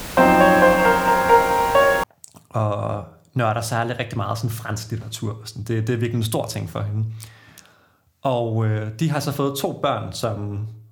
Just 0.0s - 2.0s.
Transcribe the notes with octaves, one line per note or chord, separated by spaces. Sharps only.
F#2 F3 C4 D#4 C5
C#5
C5
A#4
A#4
A#4
C#5